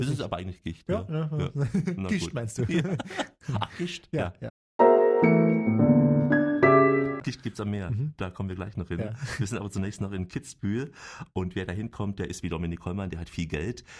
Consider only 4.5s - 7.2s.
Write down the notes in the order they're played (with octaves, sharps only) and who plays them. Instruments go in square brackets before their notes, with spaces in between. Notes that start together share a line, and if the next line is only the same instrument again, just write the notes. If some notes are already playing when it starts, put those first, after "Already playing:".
[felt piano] F#4 G#4 A#4 C5 E5 A#5
E3 A3 E5 C#7
A2
E2 A#2 D3
D4 G#6
C#3 G4 E5 D6 B6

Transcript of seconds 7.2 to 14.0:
Gicht gibt's am Meer. Mhm. Da kommen wir gleich noch hin. Ja. Wir sind aber zunächst noch in Kitzbühel und wer da hinkommt, der ist wie Dominik Kollmann, der hat viel Geld